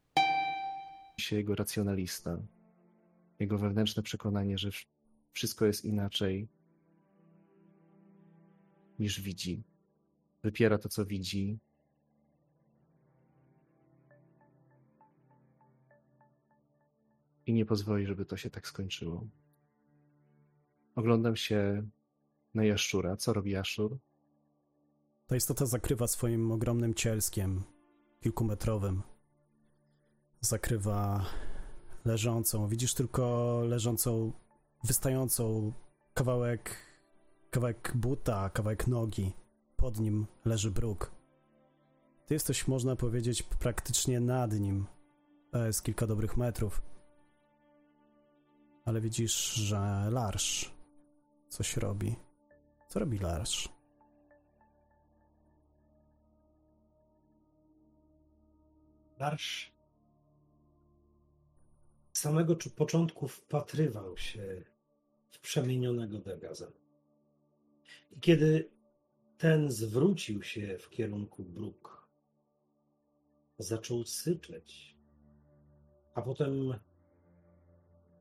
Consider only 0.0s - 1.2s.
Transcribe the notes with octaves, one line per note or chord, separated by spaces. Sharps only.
G5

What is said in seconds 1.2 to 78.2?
się jego racjonalista, jego wewnętrzne przekonanie, że wszystko jest inaczej niż widzi. Wypiera to, co widzi. I nie pozwoli, żeby to się tak skończyło. Oglądam się na jaszczura. Co robi jaszczur? Ta istota zakrywa swoim ogromnym cielskiem, kilkumetrowym. Zakrywa leżącą. Widzisz tylko leżącą, wystającą kawałek, kawałek buta, kawałek nogi. Pod nim leży bruk. Ty jesteś, można powiedzieć, praktycznie nad nim. To jest kilka dobrych metrów. Ale widzisz, że Larsz coś robi. Co robi Larsz? Larsz samego początku wpatrywał się w przemienionego Degaza. I kiedy ten zwrócił się w kierunku bruk, zaczął syczeć, a potem